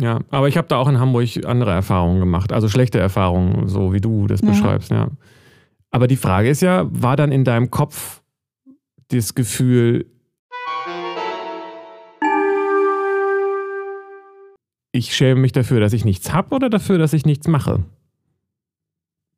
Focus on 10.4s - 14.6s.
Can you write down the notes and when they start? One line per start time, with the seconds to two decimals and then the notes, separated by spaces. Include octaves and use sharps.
10.53 B4
10.67 G5 C#6
10.86 F3
11.03 A#4
11.16 F#3 E4 A4
11.31 A#5
12.22 D#4 G4 G#5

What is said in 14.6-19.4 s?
ich schäme mich dafür, dass ich nichts habe oder dafür, dass ich nichts mache?